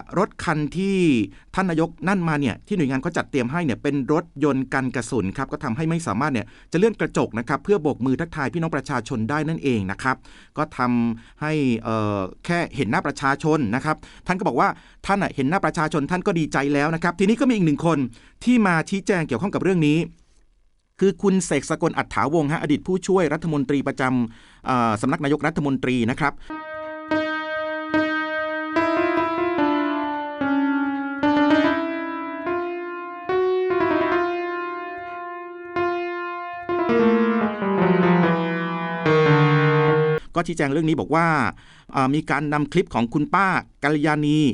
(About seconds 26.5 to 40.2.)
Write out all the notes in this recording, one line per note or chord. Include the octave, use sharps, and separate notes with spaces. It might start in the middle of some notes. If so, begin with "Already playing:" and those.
Already playing: D#4
D#4
D#4
E4
F4
E4
F4
D4
C#4
D4
D4
D#4
E4
F4
F#4
F4
E4
D#4
E4
F4
F4
F4
E4
A#3
A3
G#3
G3
F3
F#3
F3
E3
D#3
D3
D#3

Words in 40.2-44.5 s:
ก็ชี้แจงเรื่องนี้บอกว่ามีการนำคลิปของคุณป้ากัลยาณี